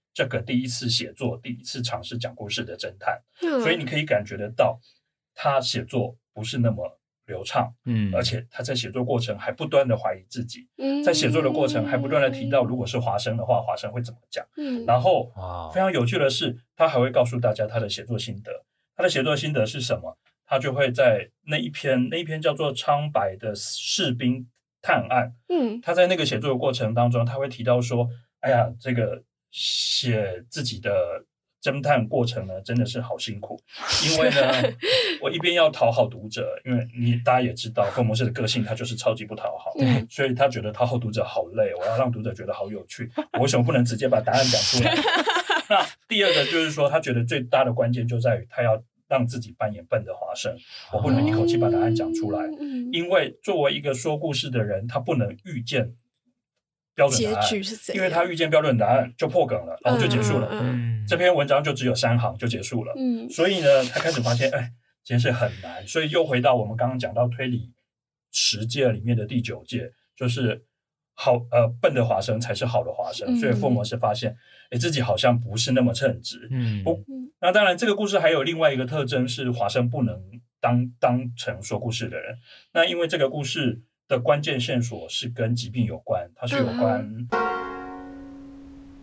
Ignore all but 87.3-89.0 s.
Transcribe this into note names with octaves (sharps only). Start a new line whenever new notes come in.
C#4 F#4 A#4 C5